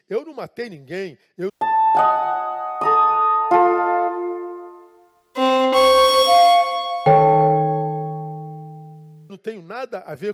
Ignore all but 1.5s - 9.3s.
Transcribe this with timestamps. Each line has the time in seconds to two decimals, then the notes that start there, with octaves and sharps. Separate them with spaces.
1.61 A5
1.95 D#5 F#5 G#5
2.81 A4 A#5 D#6
3.51 F4 A4
5.37 C4
5.74 C5 C#6
6.26 F5
7.06 D#3 A4 C#5 G5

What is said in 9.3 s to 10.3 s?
não tenho nada a ver